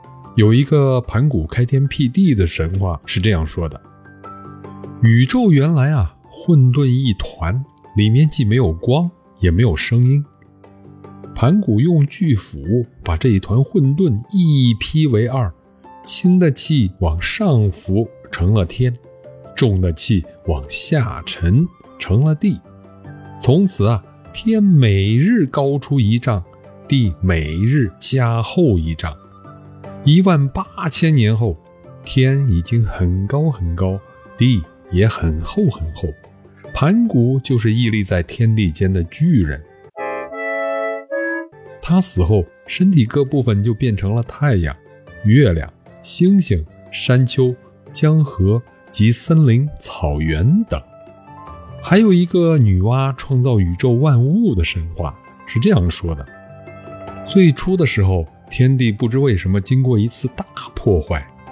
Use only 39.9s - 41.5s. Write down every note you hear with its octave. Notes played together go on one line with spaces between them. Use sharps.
C2 G#4 C5 D5 E5 G#5
C#4 A4 E5
D#4 E4 C#5